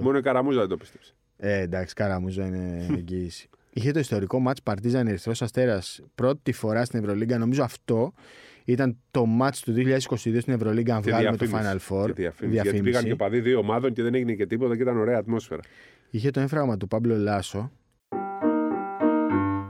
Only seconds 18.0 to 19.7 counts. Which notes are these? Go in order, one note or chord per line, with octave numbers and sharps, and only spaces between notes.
G3
A#3 D#4
G3
A#3 D#4
G2